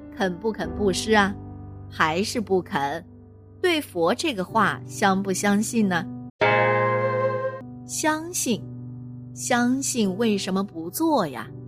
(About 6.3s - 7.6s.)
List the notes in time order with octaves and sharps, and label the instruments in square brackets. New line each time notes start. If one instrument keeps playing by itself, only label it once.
[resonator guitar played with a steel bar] A#2 G#3 [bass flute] C5